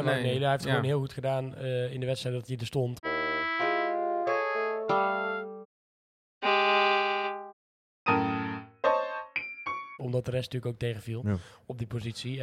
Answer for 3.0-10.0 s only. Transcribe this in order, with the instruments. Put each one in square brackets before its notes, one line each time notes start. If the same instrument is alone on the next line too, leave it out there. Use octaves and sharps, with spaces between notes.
[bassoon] D#2 [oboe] E4
[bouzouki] G#3 G4 [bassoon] F4
[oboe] G#4 [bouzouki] A4 C#5 D#5
[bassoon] A3
[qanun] G3 [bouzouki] A4 [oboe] F5
[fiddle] G#3 G4
[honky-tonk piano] F#2 A2 A#4 A5 D#6 D#7
C5 C#5 D#5 A5 C#6
D7
C#6 C#7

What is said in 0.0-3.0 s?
Maar Nee, nee, hij heeft ja. gewoon heel goed gedaan eh, in de wedstrijd dat hij er stond.